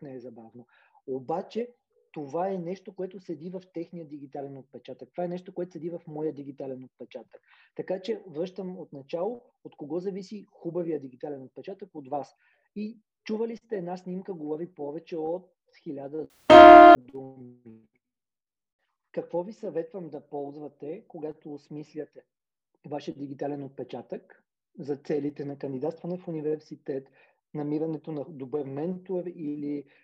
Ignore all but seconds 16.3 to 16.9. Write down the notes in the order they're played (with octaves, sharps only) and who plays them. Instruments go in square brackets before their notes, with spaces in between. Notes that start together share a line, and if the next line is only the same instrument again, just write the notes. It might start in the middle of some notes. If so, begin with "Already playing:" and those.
[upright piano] D#4 [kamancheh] F4